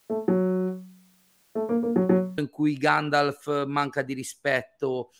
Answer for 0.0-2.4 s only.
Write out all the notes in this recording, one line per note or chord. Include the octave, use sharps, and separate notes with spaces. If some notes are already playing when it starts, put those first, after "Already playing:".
A3
F#3
A3
A#3
A#3
F#3
F#3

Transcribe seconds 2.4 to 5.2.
in cui Gandalf manca di rispetto